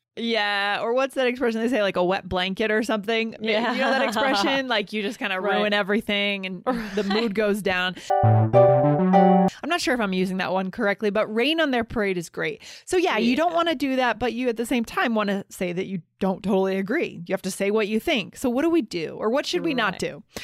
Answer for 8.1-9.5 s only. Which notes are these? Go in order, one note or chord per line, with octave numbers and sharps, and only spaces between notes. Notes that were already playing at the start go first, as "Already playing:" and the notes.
Already playing: G4 D5 F#5
A2
B2 G4 D5 F#5
C3
D3
F#3
G4 D5 F#5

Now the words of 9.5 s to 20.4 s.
I'm not sure if I'm using that one correctly, but rain on their parade is great. So yeah, you don't want to do that, but you at the same time want to say that you don't totally agree. You have to say what you think. So what do we do? Or what should we not do?